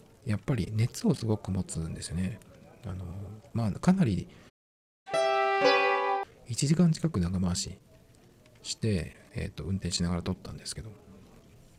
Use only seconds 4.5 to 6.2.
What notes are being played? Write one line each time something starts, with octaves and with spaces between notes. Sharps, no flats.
G4 E5
C#4 B4